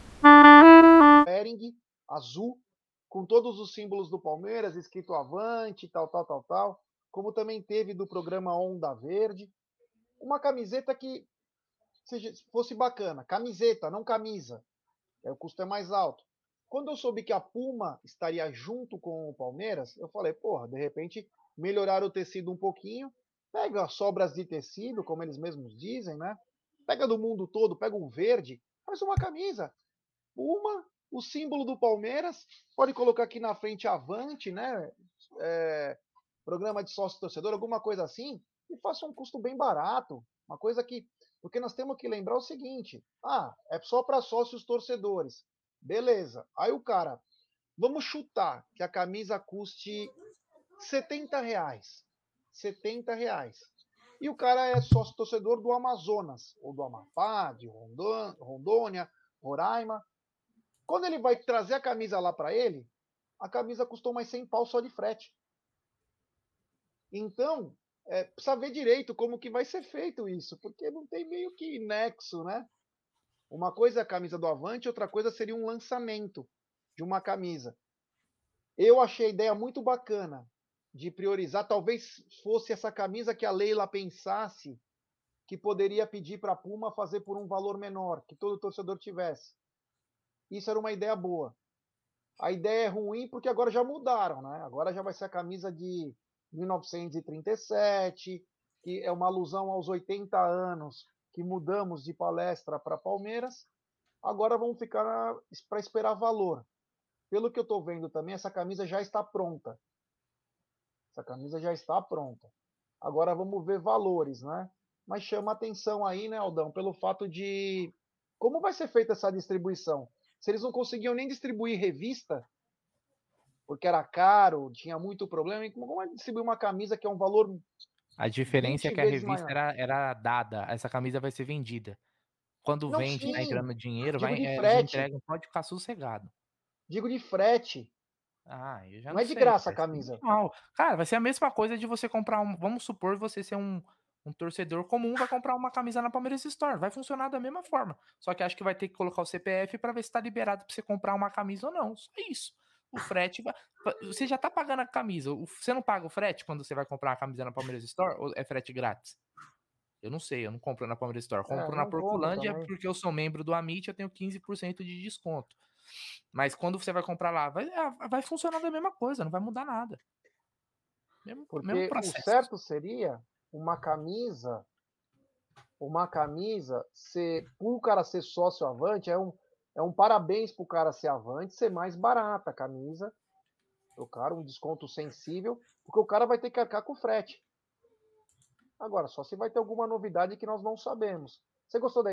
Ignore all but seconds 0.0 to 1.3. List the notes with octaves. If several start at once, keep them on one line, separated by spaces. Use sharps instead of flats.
D4
D4
E4
E4
D4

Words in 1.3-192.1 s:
Ering, azul, com todos os símbolos do Palmeiras, escrito Avante, tal, tal, tal, tal. Como também teve do programa Onda Verde. Uma camiseta que seja, fosse bacana. Camiseta, não camisa. É, o custo é mais alto. Quando eu soube que a Puma estaria junto com o Palmeiras, eu falei, porra, de repente melhorar o tecido um pouquinho, pega sobras de tecido, como eles mesmos dizem, né? Pega do mundo todo, pega um verde, faz uma camisa. Uma, o símbolo do Palmeiras, pode colocar aqui na frente Avante, né? É, programa de sócio torcedor, alguma coisa assim, e faça um custo bem barato. Uma coisa que. Porque nós temos que lembrar o seguinte: ah, é só para sócios torcedores. Beleza. Aí o cara, vamos chutar que a camisa custe 70 reais. 70 reais. E o cara é sócio torcedor do Amazonas, ou do Amapá, de Rondônia, Roraima. Quando ele vai trazer a camisa lá para ele, a camisa custou mais 100 pau só de frete. Então, é, precisa ver direito como que vai ser feito isso, porque não tem meio que nexo, né? Uma coisa é a camisa do Avante, outra coisa seria um lançamento de uma camisa. Eu achei a ideia muito bacana de priorizar. Talvez fosse essa camisa que a Leila pensasse que poderia pedir para a Puma fazer por um valor menor, que todo torcedor tivesse. Isso era uma ideia boa. A ideia é ruim porque agora já mudaram, né? Agora já vai ser a camisa de 1937, que é uma alusão aos 80 anos que mudamos de palestra para Palmeiras. Agora vamos ficar para esperar valor. Pelo que eu estou vendo também, essa camisa já está pronta. Essa camisa já está pronta. Agora vamos ver valores, né? Mas chama atenção aí, né, Aldão, pelo fato de como vai ser feita essa distribuição. Se eles não conseguiam nem distribuir revista, porque era caro, tinha muito problema, e como vai distribuir uma camisa que é um valor. A diferença é que a revista era, era dada, essa camisa vai ser vendida. Quando não, vende, sim. tá entrando dinheiro, Digo vai, é, entrega, pode ficar sossegado. Digo de frete. Ah, eu já não, não é de graça a camisa. Não. Cara, vai ser a mesma coisa de você comprar um. Vamos supor você ser um, um torcedor comum, vai comprar uma camisa na Palmeiras Store. Vai funcionar da mesma forma. Só que acho que vai ter que colocar o CPF para ver se está liberado para você comprar uma camisa ou não. Só isso. O frete vai. Você já tá pagando a camisa. Você não paga o frete quando você vai comprar a camisa na Palmeiras Store? Ou é frete grátis? Eu não sei, eu não compro na Palmeiras Store. Compro é, na Porcolândia porque eu sou membro do Amit, eu tenho 15% de desconto. Mas quando você vai comprar lá, vai, ah, vai funcionar da mesma coisa, não vai mudar nada. Mesmo, Porque mesmo processo. o certo seria uma camisa, uma camisa, ser, por o cara ser sócio avante, é um, é um parabéns para o cara ser avante, ser mais barata a camisa. O cara, um desconto sensível, porque o cara vai ter que arcar com frete. Agora, só se vai ter alguma novidade que nós não sabemos. Você gostou da